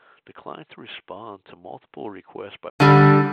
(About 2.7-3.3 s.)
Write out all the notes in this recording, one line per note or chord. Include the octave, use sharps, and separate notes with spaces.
D3 G3